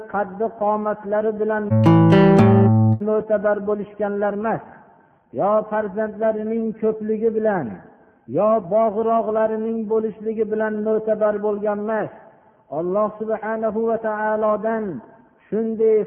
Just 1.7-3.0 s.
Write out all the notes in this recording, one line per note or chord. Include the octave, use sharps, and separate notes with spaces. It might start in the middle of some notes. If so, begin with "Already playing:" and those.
Already playing: A2
E3
G3
A2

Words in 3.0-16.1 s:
mo'tabar bo'lishganlar emas yo farzandlarining ko'pligi bilan yo bog'roqlarining bo'lishligi bilan mo'tabar bo'lgan emas alloh subhanahu va taolodan shunday